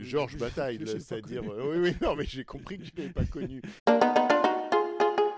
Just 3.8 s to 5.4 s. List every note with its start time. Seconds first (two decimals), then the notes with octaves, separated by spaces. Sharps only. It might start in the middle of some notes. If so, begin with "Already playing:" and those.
3.87 A#3 D4
4.01 B3 D#4
4.16 B3 D#4
4.30 D4 F4
4.44 D#4 F#4
4.72 F4 G#4
5.00 F4 G#4
5.18 G#4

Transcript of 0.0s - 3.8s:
Georges Je- Bataille, c'est-à-dire... euh, oui, oui, non, mais j'ai compris que je ne l'avais pas connu.